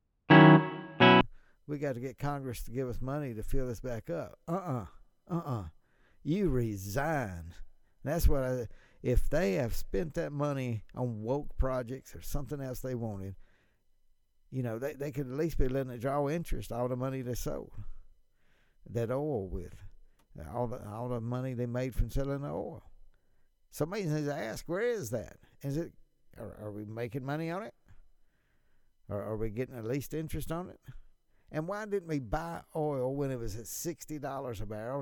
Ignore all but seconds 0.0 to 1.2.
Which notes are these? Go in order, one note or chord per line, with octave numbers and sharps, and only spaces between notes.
D#3 F#3 C#4 E4
B2 F#3 C#4 E4